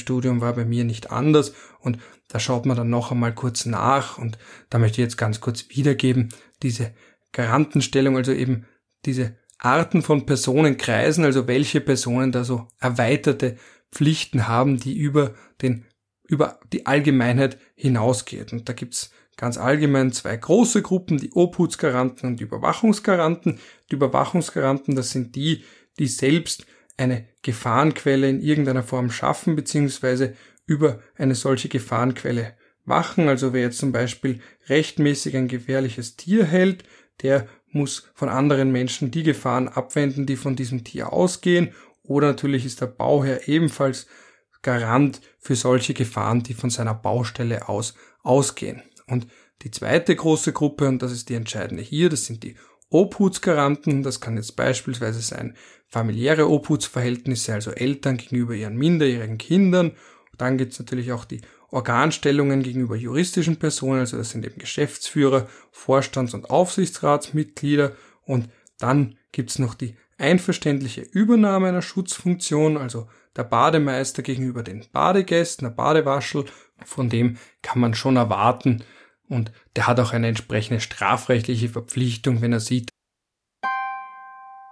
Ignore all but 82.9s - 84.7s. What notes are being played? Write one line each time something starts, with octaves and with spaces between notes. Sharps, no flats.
G5 C6